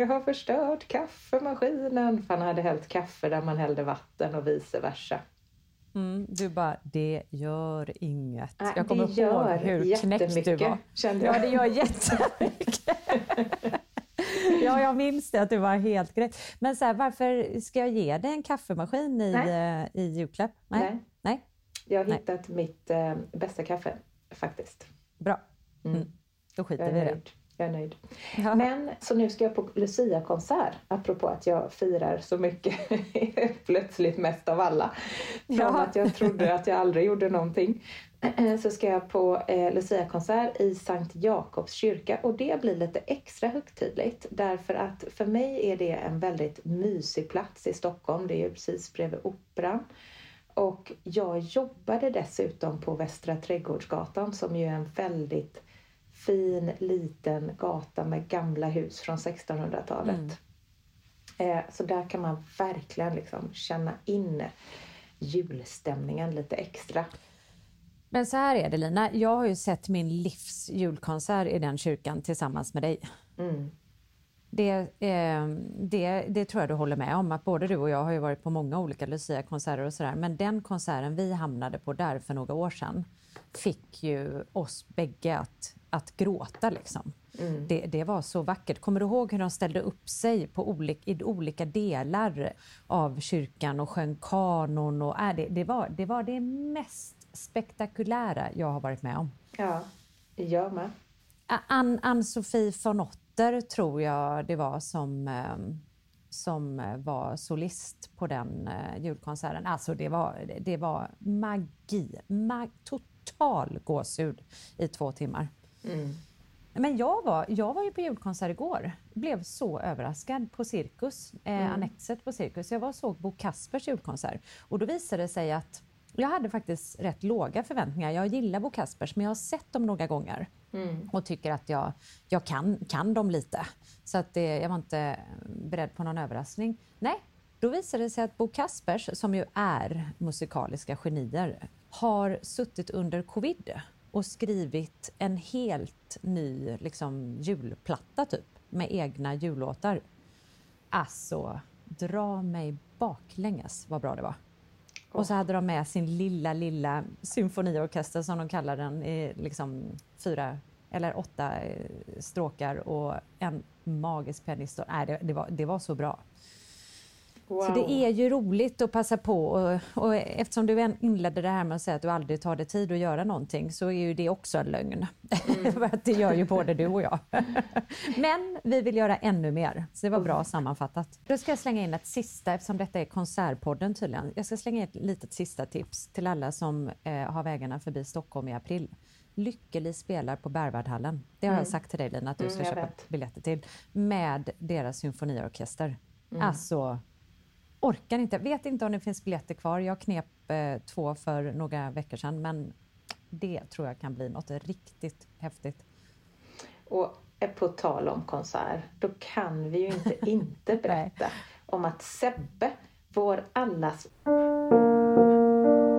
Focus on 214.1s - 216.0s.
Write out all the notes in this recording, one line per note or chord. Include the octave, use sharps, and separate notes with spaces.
D4
A#3
A#3
D4